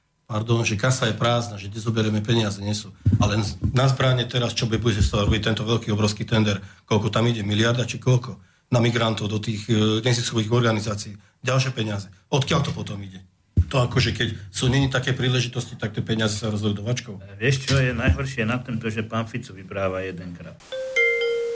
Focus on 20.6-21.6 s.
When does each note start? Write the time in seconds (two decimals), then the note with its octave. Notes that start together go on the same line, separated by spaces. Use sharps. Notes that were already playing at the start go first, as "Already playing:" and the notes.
20.72 C5
20.96 A#4 C7
21.21 A#4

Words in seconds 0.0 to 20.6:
pardon, že kasa je prázdna, že kde zoberieme peniaze, nie sú. Ale na zbranie teraz, čo by bude sa robiť tento veľký obrovský tender, koľko tam ide, miliarda či koľko? na migrantov do tých e, neziskových organizácií. Ďalšie peniaze. Odkiaľ to potom ide? To akože keď sú není také príležitosti, tak tie peniaze sa rozhodujú do vačkov. E, vieš, čo je najhoršie na tom, to, že pán Fico vypráva jedenkrát.